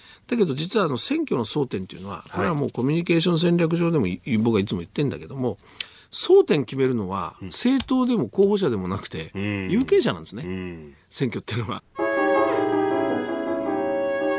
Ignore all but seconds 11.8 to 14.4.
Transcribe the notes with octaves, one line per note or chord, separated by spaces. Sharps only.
E4 G#4 C#5
D#4 G4
E4 G#4
D#4 G4 G#4
D#4 G4
C#4 E4
B3 D#4
C#4 E4
C#4 E4
D#4 G4 C#5
D#4 G4